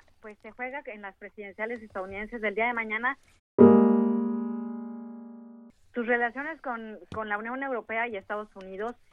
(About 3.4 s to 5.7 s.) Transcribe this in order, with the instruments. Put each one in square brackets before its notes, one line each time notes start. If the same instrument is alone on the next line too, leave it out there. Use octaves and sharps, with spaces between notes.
[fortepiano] G3 G#3 A#3